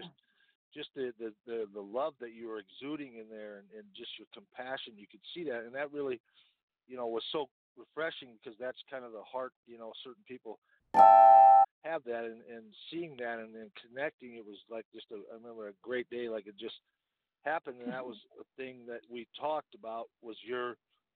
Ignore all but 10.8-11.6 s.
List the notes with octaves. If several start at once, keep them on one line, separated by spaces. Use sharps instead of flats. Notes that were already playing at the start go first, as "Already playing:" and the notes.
E5 G5 A5